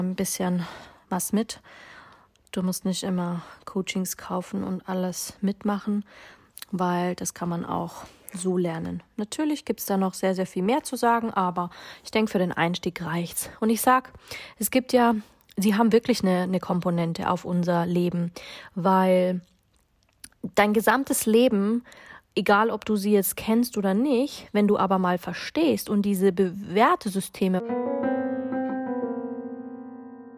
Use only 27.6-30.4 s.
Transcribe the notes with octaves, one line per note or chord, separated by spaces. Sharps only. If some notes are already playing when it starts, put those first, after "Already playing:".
Already playing: A#3
B3
C#4
C4
C4
C4
B3
A#3